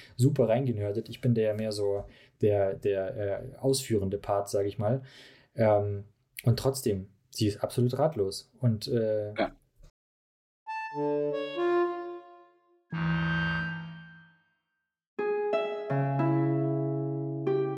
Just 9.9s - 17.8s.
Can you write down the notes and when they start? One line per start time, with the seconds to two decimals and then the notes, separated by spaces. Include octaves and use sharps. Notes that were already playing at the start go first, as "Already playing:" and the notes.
10.68 A5
10.94 D3
11.33 C#5
11.57 F4
12.93 D2 G2 E3 D#4 G6
15.19 G#4
15.53 E5
15.90 C#3
16.19 E4
17.47 G4